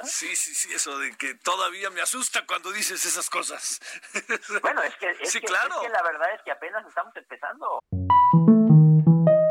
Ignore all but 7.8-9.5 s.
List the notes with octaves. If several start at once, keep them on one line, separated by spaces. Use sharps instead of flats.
F#2
B5
E3
A3
D#3
E3
D#5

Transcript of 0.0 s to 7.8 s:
Sí, sí, sí, eso de que todavía me asusta cuando dices esas cosas. Bueno, es que, es que, la verdad es que apenas estamos empezando.